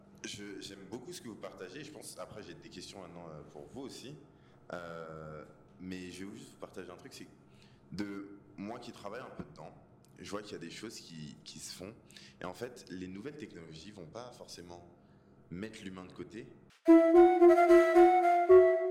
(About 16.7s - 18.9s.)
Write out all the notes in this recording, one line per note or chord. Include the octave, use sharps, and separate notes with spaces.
E4 E5
F4 F#5
F4 F5
E5
F5
F4 E5
F4 F#5
F5
F#4 E5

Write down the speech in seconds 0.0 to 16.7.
J'aime beaucoup ce que vous partagez. Je pense, après, j'ai des questions maintenant pour vous aussi. mais je vais juste vous partager un truc, c'est de moi qui travaille un peu dedans, je vois qu'il y a des choses qui, qui, se font. Et en fait, les nouvelles technologies vont pas forcément mettre l'humain de côté,